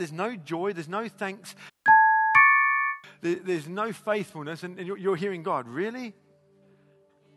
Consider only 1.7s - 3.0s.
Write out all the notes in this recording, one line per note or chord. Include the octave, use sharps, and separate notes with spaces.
A5 G#6
C#6 D6 A6 C#7 D7